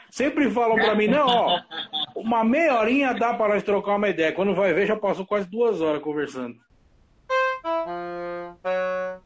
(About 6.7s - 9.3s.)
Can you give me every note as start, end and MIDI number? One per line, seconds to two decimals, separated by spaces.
7.28 7.50 72
7.64 7.79 64
7.85 8.46 53
8.64 9.11 54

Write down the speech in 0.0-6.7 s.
Sempre falam pra mim, não, ó, uma meia horinha dá pra nós trocar uma ideia. Quando vai ver, já passou quase duas horas conversando.